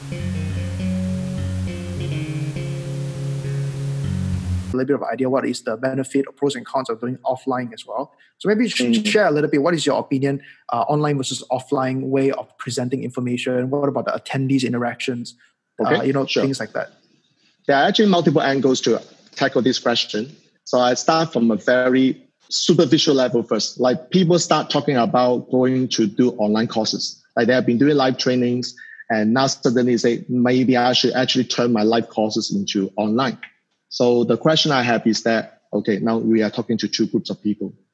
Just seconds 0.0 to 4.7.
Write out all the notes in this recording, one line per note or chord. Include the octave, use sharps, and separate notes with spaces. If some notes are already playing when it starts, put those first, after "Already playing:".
Already playing: C#3
F3
F#2
D#3
F#2
F3
F#2 F#3
C#3
F#2
F#2 F3
C#3 F3
D#3
C#3
C#3 F3
C#3
C#3
C#3
C#3
F#2
F2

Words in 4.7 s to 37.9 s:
little bit of idea what is the benefit or pros and cons of doing offline as well. So maybe mm. share a little bit. What is your opinion, uh, online versus offline way of presenting information? What about the attendees interactions? Uh, okay, uh, you know, sure. things like that. There are actually multiple angles to tackle this question. So I start from a very superficial level first. Like people start talking about going to do online courses. Like they have been doing live trainings and now suddenly say, maybe I should actually turn my live courses into online. So the question I have is that, okay, now we are talking to two groups of people.